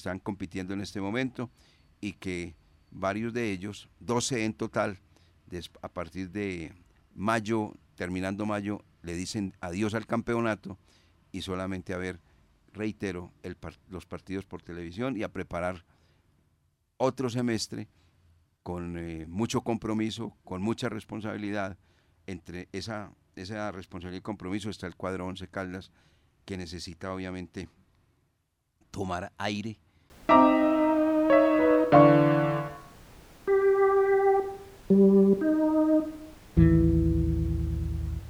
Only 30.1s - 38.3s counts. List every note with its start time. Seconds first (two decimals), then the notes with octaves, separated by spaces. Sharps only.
30.29 C4 D#4 E5 A#5 D6
31.30 C#5 E5
31.59 B4
31.92 D3 E3 D5 F5 C#6
33.47 G4
34.90 G3
35.41 D#4
36.56 A1 D#2 E3